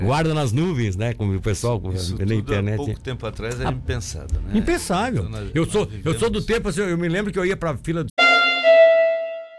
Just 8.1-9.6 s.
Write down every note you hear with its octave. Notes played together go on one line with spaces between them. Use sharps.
F5
E5